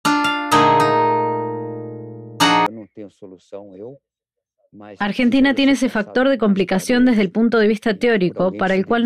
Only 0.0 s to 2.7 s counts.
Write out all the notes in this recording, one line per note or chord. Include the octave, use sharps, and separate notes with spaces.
D4 F4
F5
A#2 D3 G#3 A3 D#4 G#4
D#4
F3 D4 D#4 F#4 G#4 F#5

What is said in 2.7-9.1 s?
Argentina tiene ese factor de complicación desde el punto de vista teórico para el cual